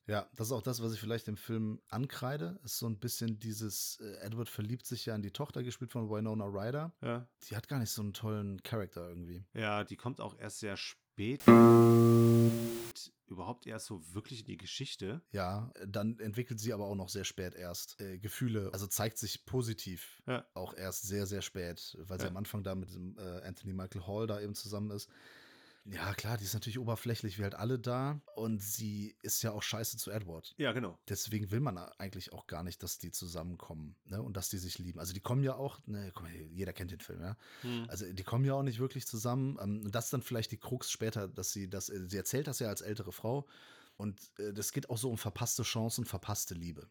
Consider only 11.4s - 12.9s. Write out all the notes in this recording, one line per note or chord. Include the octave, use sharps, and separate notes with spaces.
A#2